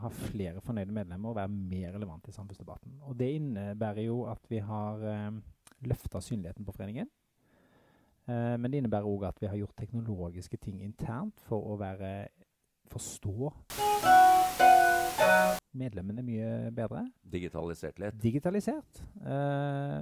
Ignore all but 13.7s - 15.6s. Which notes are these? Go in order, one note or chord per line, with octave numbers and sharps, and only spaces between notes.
G#4
E4 F#4
F4 B4 F5 F#5
F#3 B4 D#5 A5